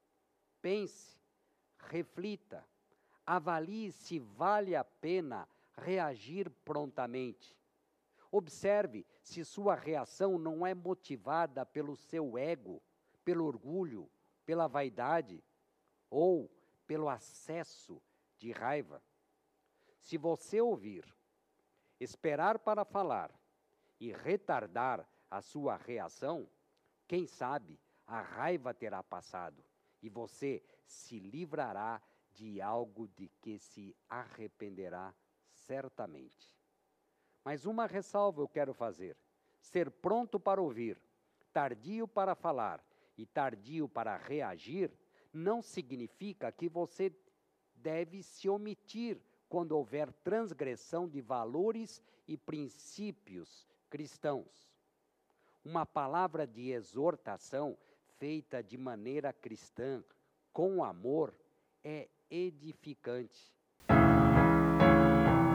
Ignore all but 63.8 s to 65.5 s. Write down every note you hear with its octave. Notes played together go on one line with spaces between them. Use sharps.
E1 D2 C#3 E3 E5
C#2 C#3 E3
D2 C#3 E3 C#5
F1 F2 E3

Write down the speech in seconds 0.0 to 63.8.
Pense, reflita, avalie se vale a pena reagir prontamente. Observe se sua reação não é motivada pelo seu ego, pelo orgulho, pela vaidade ou pelo acesso de raiva. Se você ouvir, esperar para falar e retardar a sua reação, quem sabe a raiva terá passado e você se livrará de algo de que se arrependerá certamente. Mas uma ressalva eu quero fazer: ser pronto para ouvir, tardio para falar e tardio para reagir, não significa que você deve se omitir quando houver transgressão de valores e princípios cristãos. Uma palavra de exortação feita de maneira cristã, com amor, é edificante,